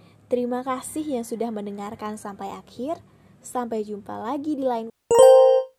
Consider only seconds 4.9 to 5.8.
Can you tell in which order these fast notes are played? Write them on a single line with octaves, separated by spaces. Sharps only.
A#4 A#5 C5 G5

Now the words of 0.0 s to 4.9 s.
Terima kasih yang sudah mendengarkan sampai akhir. Sampai jumpa lagi di lain